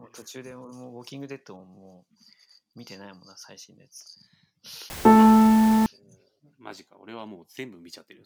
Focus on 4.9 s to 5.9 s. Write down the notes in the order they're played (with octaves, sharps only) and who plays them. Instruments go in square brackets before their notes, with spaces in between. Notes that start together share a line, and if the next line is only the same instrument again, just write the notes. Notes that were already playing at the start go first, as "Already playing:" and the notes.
[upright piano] A3 A4